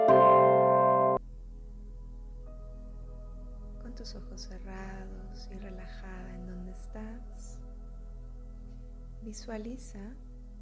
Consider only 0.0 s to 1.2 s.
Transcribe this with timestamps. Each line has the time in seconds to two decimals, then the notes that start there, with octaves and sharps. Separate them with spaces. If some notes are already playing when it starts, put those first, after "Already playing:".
Already playing: A3 D5 F5
0.08 C3 G3 C4 C5